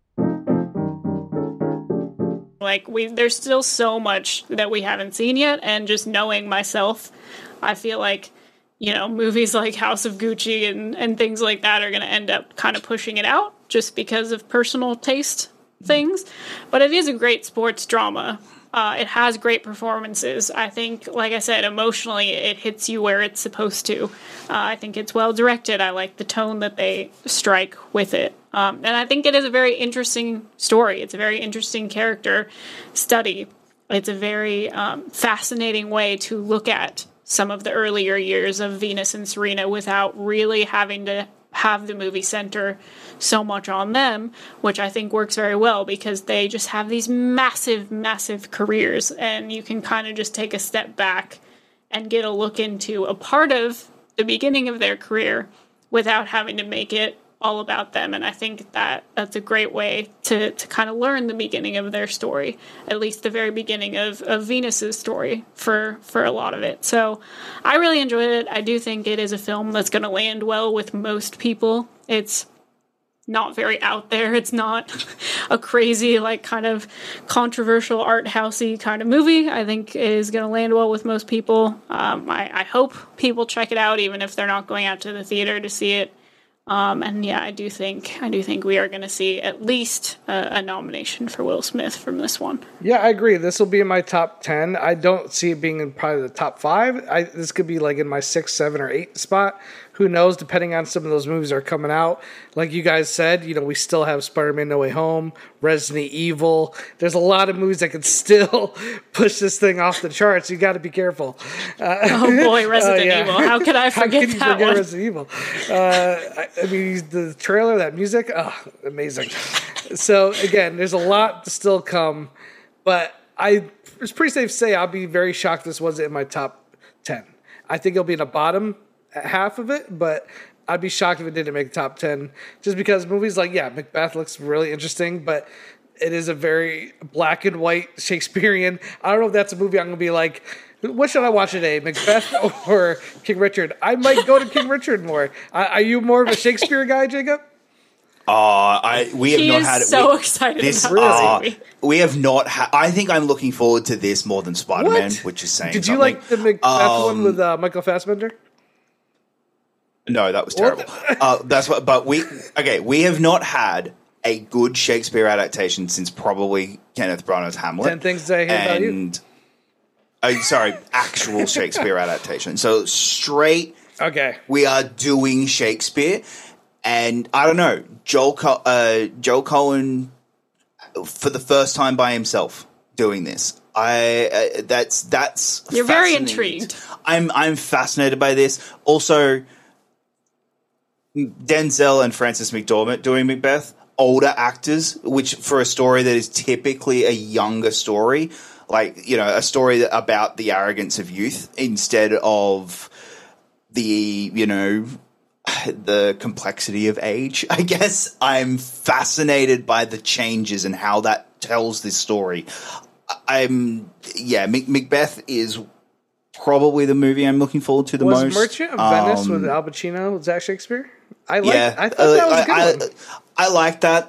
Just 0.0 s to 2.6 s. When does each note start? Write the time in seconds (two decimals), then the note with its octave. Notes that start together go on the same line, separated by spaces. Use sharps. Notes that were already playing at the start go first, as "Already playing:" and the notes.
0.17 C3 F3 A3 C4 D#4
0.47 C3 F3 A3 C4 D#4
0.75 F#2 D#3 G3
1.04 F#2 D#3 G3
1.32 D#3 G#3 C#4 F4 A4
1.60 D#3 G#3 C#4 F4 A4
1.90 C#3 F3 A3 D4 G4
2.19 C#3 F3 A3 D4 G4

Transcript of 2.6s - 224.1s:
Like we, there's still so much that we haven't seen yet, and just knowing myself, I feel like you know movies like House of Gucci and and things like that are going to end up kind of pushing it out just because of personal taste things. But it is a great sports drama. Uh, it has great performances. I think, like I said, emotionally, it hits you where it's supposed to. Uh, I think it's well directed. I like the tone that they strike with it. Um, and I think it is a very interesting story. It's a very interesting character study. It's a very um, fascinating way to look at some of the earlier years of Venus and Serena without really having to have the movie center so much on them, which I think works very well because they just have these massive, massive careers, and you can kind of just take a step back and get a look into a part of the beginning of their career without having to make it all about them. And I think that that's a great way to, to kind of learn the beginning of their story, at least the very beginning of, of Venus's story for, for a lot of it. So I really enjoyed it. I do think it is a film that's going to land well with most people. It's not very out there. It's not a crazy, like, kind of controversial art housey kind of movie. I think it is going to land well with most people. Um, I, I hope people check it out, even if they're not going out to the theater to see it. Um, and yeah, I do think I do think we are going to see at least a, a, nomination for Will Smith from this one. Yeah, I agree. This will be in my top ten. I don't see it being in probably the top five. I, this could be like in my six, seven, or eight spot who knows? Depending on some of those movies are coming out. Like you guys said, you know, we still have Spider Man No Way Home, Resident Evil. There's a lot of movies that can still push this thing off the charts. You got to be careful. Uh, oh boy, Resident uh, yeah. Evil! How could I forget that forget one? Resident Evil. Uh, I, I, mean, the trailer, that music, oh, amazing. so again, there's a lot to still come, but I it's pretty safe to say I'll be very shocked this wasn't in my top ten. I think it'll be in the bottom half of it, but I'd be shocked if it didn't make the top 10 just because movies like, yeah, Macbeth looks really interesting, but it is a very black and white Shakespearean. I don't know if that's a movie I'm going to be like, what should I watch today, Macbeth or King Richard? I might go to King Richard more. Are you more of a Shakespeare guy, Jacob? Uh, I we have he not is had so we, excited this. about uh, we have not. Ha- I think I'm looking forward to this more than Spider Man, which is saying. Did you like the Macbeth um, one with uh, Michael Fassbender? No, that was terrible. uh, that's what. But we okay. We have not had a good Shakespeare adaptation since probably Kenneth Branagh's Hamlet. Ten things I hate about you. Oh, sorry, actual Shakespeare adaptation. So straight. Okay. We are doing Shakespeare, and I don't know Joel Co- uh, Joel Coen for the first time by himself doing this. I uh, that's that's you're very intrigued. I'm I'm fascinated by this. Also, Denzel and Frances McDormand doing Macbeth, older actors, which for a story that is typically a younger story, like you know, a story about the arrogance of youth instead of the you know the complexity of age. I guess I'm fascinated by the changes and how that tells this story. I'm yeah, Macbeth is probably the movie I'm looking forward to the was most. Merchant of Venice um, with Al Pacino, Zach Shakespeare? I like. Yeah, I thought that was a good I. I, I, like that.